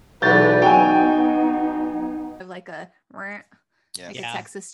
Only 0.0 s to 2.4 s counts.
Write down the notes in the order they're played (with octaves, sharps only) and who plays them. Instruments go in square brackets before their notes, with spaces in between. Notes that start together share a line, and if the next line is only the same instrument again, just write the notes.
[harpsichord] B1 E2 B2 [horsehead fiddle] B4 D5 [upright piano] G6 A6
[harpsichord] F#3 [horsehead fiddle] B3 D#4 [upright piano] G5 G#5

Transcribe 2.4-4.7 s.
of like a like Yeah. Yeah. a Texas